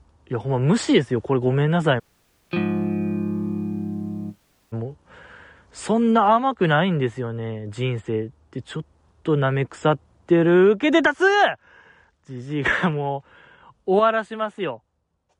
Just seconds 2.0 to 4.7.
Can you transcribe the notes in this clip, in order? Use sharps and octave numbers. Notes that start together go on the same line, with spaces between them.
G#2 F3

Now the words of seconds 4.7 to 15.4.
もう。そんな甘くないんですよね。人生ってちょっと舐め腐ってる。受けて立つじじいがもう、終わらしますよ。